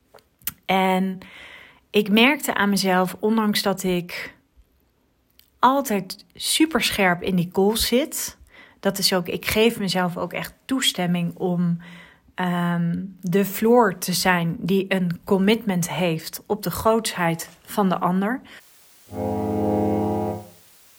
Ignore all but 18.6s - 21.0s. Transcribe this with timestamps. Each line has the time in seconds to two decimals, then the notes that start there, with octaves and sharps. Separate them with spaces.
19.09 F2 G#2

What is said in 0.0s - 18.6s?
En ik merkte aan mezelf, ondanks dat ik altijd super scherp in die call zit. Dat is ook, ik geef mezelf ook echt toestemming om um, de floor te zijn die een commitment heeft op de grootsheid van de ander,